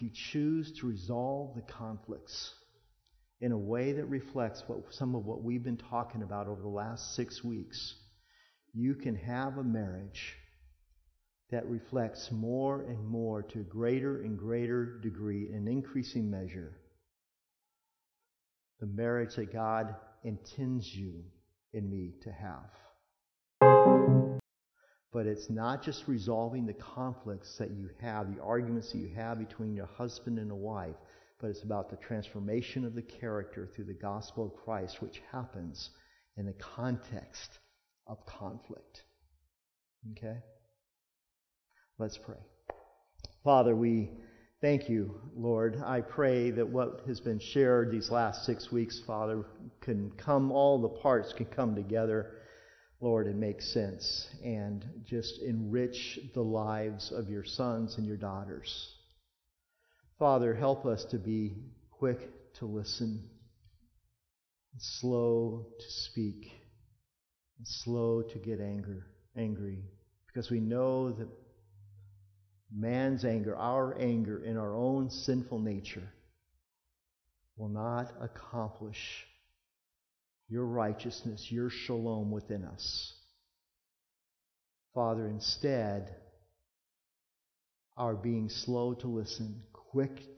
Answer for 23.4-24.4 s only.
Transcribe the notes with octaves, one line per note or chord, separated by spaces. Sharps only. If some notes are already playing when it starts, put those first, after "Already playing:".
C3 G#4 C5
G3 C4
C3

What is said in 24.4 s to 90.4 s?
But it's not just resolving the conflicts that you have, the arguments that you have between your husband and a wife but it's about the transformation of the character through the gospel of Christ, which happens in the context of conflict. Okay? Let's pray. Father, we thank you, Lord. I pray that what has been shared these last six weeks, Father, can come, all the parts can come together, Lord, and make sense and just enrich the lives of your sons and your daughters. Father, help us to be quick to listen, slow to speak, and slow to get anger, angry, because we know that man's anger, our anger in our own sinful nature, will not accomplish your righteousness, your shalom within us. Father, instead, our being slow to listen, quick